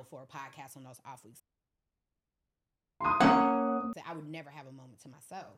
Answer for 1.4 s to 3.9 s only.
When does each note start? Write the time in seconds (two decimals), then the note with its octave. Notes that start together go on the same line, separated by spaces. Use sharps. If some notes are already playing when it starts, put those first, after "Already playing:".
3.00 C6 D#6
3.20 A#3 C#4 C#5 F#5 D#6